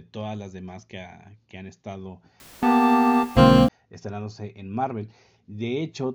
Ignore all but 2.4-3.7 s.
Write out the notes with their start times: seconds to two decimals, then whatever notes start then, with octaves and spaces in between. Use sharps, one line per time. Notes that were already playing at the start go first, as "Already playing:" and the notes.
2.63 A#3 B3 G4 A5
3.37 B1 D3 D#3 G#3 A#3 C4 F4 C5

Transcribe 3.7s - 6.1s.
estrenándose en Marvel. De hecho,